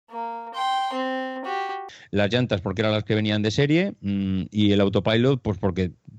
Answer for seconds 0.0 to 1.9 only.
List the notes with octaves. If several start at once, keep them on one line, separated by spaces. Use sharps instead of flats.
A#3
G5 C6
C4
F#4 G4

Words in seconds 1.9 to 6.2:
las llantas porque eran las que venían de serie mm, y el autopilot pues porque